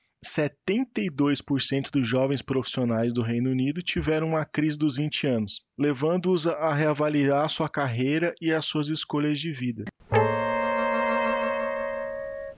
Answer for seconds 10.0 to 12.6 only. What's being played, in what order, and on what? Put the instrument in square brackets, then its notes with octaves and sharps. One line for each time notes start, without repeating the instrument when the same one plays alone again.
[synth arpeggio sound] A2 G#4 A4 [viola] A#3 C5 [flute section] C#5 D#5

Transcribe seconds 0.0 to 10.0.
72% dos jovens profissionais do Reino Unido tiveram uma crise dos 20 anos, levando-os a reavaliar sua carreira e as suas escolhas de vida.